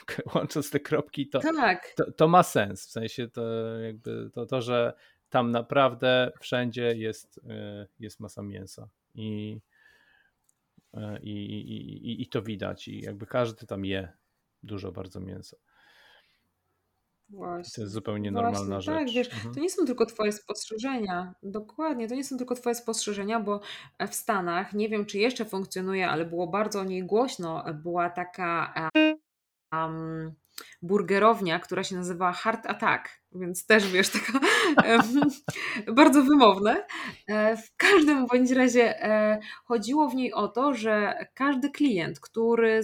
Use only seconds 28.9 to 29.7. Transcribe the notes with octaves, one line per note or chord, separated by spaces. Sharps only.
D#4